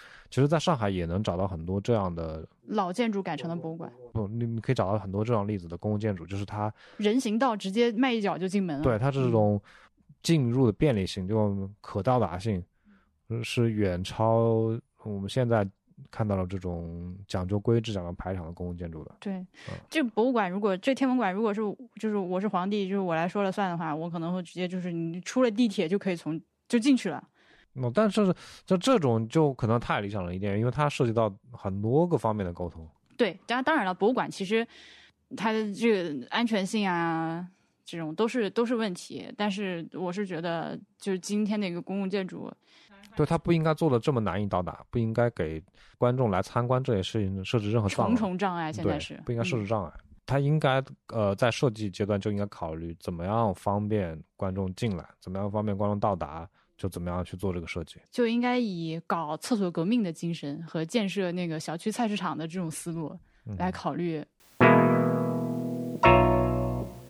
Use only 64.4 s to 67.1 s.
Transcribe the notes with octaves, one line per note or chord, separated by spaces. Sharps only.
B2 E3 G#3 A#3 E4
B1 F4 C#5 E5 A#5